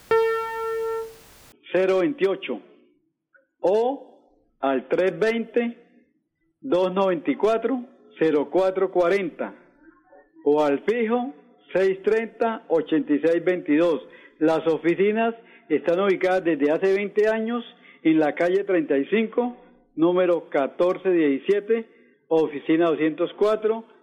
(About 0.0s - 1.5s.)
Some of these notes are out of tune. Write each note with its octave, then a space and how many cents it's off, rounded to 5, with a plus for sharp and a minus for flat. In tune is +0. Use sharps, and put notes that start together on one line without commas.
A4 +40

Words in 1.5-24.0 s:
028 o al 320 294 0440 o al fijo 630 8622. Las oficinas están ubicadas desde hace 20 años en la calle 35, número 1417, oficina 204,